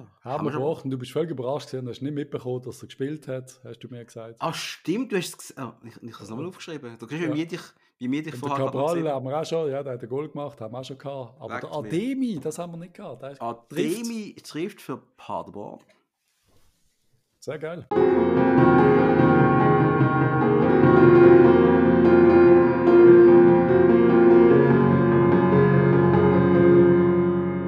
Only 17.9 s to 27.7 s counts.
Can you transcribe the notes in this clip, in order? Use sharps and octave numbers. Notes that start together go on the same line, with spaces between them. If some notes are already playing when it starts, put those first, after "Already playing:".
G#4
F2 F#4
A#3
F2
D#3
A#3 G#4
F2
D#3
D#3
D#3 G#4
D#3
D#3
D#3
A#3 G#4
F2
F#4
D#3 F#4
F4
D#3
F4
F2 F#4
A#3
F2
F3
F2 F4
F2 F4
F2
F3
A#3 F4
F3
F2
F2
F3 F#4
A#3
F2 F4
A#3
C#3
F#2
F3
F#2
F#2
C#3
F3
F#2
F#2 G#4
F3
F3
F3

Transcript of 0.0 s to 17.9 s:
Haben, haben wir gebracht und du bist völlig überrascht gewesen, hast nicht mitbekommen, dass er gespielt hat, hast du mir gesagt. Ah, stimmt, du hast es oh, ich, ich habe es nochmal aufgeschrieben. Du kriegst, ja. wie mir dich, wie mir dich vorher Cabral haben wir auch schon, ja, der hat einen Goal gemacht, haben wir auch schon gehabt. Aber der Ademi, das haben wir nicht gehabt. Ademi trifft für Paderborn. Sehr geil.